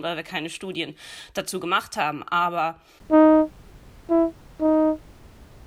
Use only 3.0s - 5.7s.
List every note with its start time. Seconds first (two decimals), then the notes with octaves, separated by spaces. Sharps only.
3.12 D#4
4.10 E4
4.61 D#4